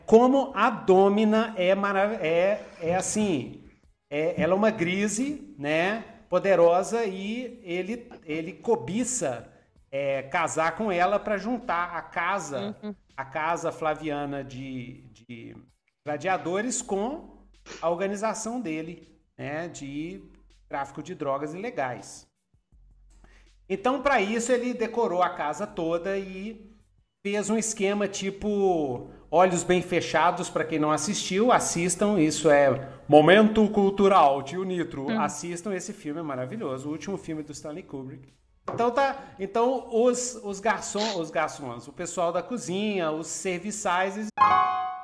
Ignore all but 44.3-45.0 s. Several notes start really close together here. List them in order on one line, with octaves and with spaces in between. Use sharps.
G#5 C6 D#6 C#6 F#5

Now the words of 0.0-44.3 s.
Como a Domina é é, é assim, é, ela é uma grise, né? Poderosa e ele ele cobiça é, casar com ela para juntar a casa a casa flaviana de, de gladiadores com a organização dele, né? De tráfico de drogas ilegais. Então, para isso, ele decorou a casa toda e fez um esquema tipo olhos bem fechados para quem não assistiu, assistam, isso é momento cultural, tio Nitro, hum. assistam esse filme é maravilhoso, o último filme do Stanley Kubrick. Então tá, então os os garçons, os garçons, o pessoal da cozinha, os serviçais, eles